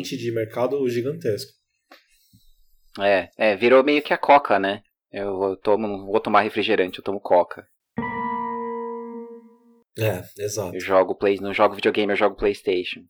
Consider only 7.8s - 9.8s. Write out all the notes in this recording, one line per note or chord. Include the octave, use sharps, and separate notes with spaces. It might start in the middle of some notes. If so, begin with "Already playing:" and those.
A#3 B5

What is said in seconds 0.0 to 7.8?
fit de mercado gigantesco. É, é, virou meio que a coca, né? Eu, tomo, não vou tomar refrigerante, eu tomo coca.